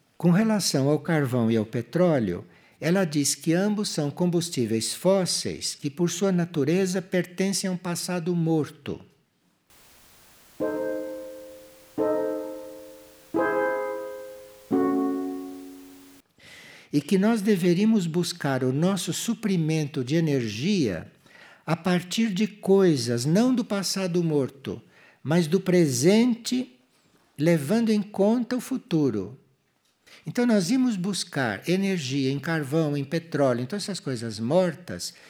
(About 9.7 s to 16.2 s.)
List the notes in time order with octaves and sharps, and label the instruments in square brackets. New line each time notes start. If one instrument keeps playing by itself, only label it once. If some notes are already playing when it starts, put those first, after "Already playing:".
[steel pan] D#4 A4 C5 D#5
D#4 A4 C5 D#5
E4 G#4 C5
A3 C#4 F#4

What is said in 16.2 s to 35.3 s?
E que nós deveríamos buscar o nosso suprimento de energia a partir de coisas não do passado morto, mas do presente, levando em conta o futuro. Então, nós íamos buscar energia em carvão, em petróleo, todas essas coisas mortas.